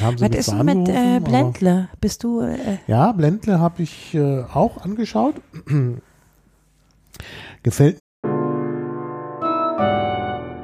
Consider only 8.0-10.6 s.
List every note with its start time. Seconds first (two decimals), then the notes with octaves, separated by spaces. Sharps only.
8.24 B2 D3 G#3 F4
9.42 D#4 E4 E6
9.78 E1 G#2 G3 D5 F#5 D6